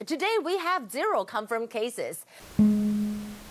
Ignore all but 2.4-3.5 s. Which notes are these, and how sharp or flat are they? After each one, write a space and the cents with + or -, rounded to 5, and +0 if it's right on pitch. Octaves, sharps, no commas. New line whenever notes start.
G#3 +15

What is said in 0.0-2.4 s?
Today we have zero confirmed cases.